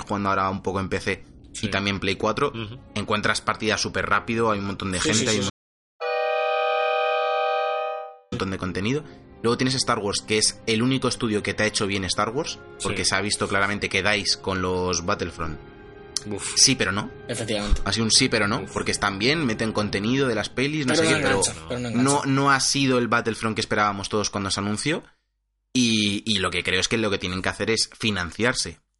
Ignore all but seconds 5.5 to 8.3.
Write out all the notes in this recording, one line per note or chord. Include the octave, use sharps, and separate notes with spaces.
B4 D5 D#5 G5